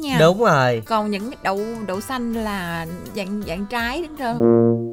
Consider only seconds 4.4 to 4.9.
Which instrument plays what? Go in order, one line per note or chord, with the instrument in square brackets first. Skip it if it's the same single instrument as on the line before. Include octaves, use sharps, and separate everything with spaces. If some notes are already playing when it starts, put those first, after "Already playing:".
Already playing: [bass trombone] A#2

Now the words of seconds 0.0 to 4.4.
nha Đúng rồi. còn những đậu đậu xanh là dạng dạng trái đúng không?